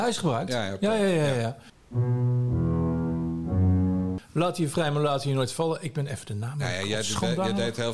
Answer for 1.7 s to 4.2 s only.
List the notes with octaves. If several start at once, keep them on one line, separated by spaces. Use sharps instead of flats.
B2
E2
F#2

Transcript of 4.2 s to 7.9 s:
Laten je vrij, maar laten je nooit vallen. Ik ben even de naam. Nou ja, jij, Schandalig. jij deed heel